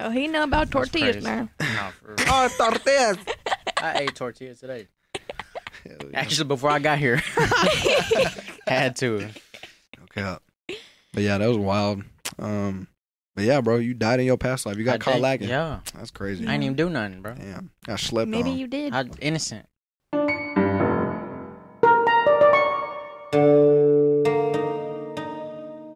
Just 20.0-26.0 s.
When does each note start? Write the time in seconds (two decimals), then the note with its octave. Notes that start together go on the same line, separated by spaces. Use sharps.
20.13 D4
20.28 C#7
20.56 G2
20.80 F1
21.83 A#4
22.07 A#5
22.27 D5
22.41 D5
22.53 C#6
23.33 D3
24.25 A#3
24.54 D#4
25.17 D#4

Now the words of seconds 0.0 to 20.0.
Oh, he know about tortillas crazy. now. No, for real. Oh, tortillas! I ate tortillas today. Actually, before I got here, had to. Okay. But yeah, that was wild. Um. But yeah, bro, you died in your past life. You got I caught did- lacking. Yeah, That's crazy. I didn't even do nothing, bro. Damn. I slept Maybe on. you did. I innocent.